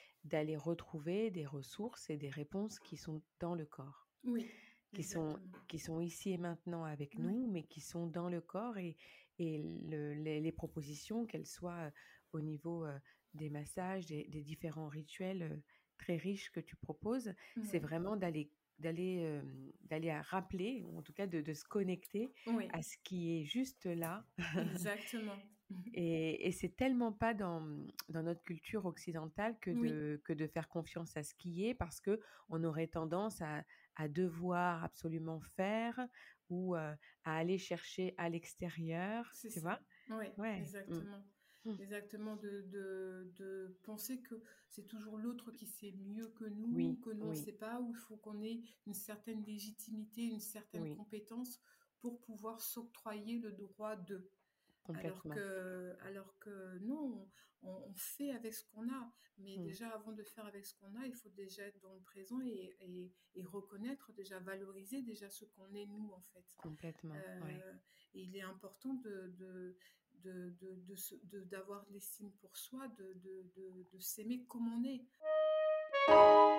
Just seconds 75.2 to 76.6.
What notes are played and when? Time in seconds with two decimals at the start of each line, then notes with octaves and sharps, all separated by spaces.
75.22 D#5
75.93 C#5
76.08 D#4 G#4 B5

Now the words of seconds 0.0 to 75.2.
d'aller retrouver des ressources et des réponses qui sont dans le corps. Oui, Qui sont qui sont ici et maintenant avec Oui, nous, mais qui sont dans le corps et et le les les propositions, qu'elles soient, au niveau, des massages, des des différents rituels, très riches que tu proposes, c'est vraiment d'aller d'aller, d'aller à rappeler ou en tout cas de de se connecter oui, à ce qui est juste là exactement. et et c'est tellement pas dans, mmh, dans notre culture occidentale que Oui, de que de faire confiance à ce qui est parce que on aurait tendance à à devoir absolument faire ou, à aller chercher à l'extérieur, tu ça. vois? Oui, Ouais, mmh. exactement. Mmh. Exactement, de, de, de penser que c'est toujours l'autre qui sait mieux que nous, Oui, que nous on ne oui, sait pas, où il faut qu'on ait une certaine légitimité, une certaine oui, compétence pour pouvoir s'octroyer le droit de. Alors que, alors que non, on, on fait avec ce qu'on a. Mais Mmh. déjà, avant de faire avec ce qu'on a, il faut déjà être dans le présent et, et- et reconnaître, déjà valoriser déjà ce qu'on est nous, en fait. Complètement, ouais. Euh, et il est important de, de, de, d'avoir de l'estime pour soi, de, de, s'aimer comme on est.